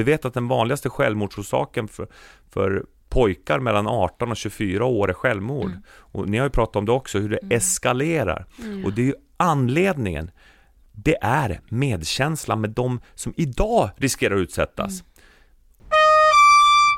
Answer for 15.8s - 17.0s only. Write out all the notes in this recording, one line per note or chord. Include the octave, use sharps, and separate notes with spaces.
D#5
D6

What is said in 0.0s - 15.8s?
vi vet att den vanligaste självmordsorsaken för, för pojkar mellan 18 och 24 år är självmord. Och ni har ju pratat om det också, hur det eskalerar. Och det är ju anledningen det är medkänsla med de som idag riskerar att utsättas.